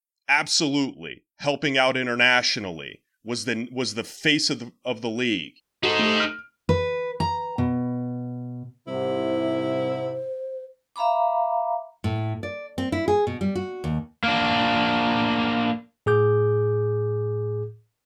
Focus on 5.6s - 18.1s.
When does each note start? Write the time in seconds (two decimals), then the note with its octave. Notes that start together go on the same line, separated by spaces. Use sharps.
5.83 D#4 F#4 A4 C5
5.99 A3 G4
6.20 F6 D7
6.69 B4
7.20 A#5
7.58 B2
8.88 C2 G#2 C3 E4 C5
10.96 E5 F5 A#5 B5 D6
12.04 A2
12.43 D5
12.78 C4
12.92 E4
13.08 G#4
13.27 B2
13.41 G3
13.55 F#4
13.84 D#2
14.24 A#3 D4
16.06 A2 G#4 D6 G6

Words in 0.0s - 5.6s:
absolutely helping out internationally was the was the face of the of the league.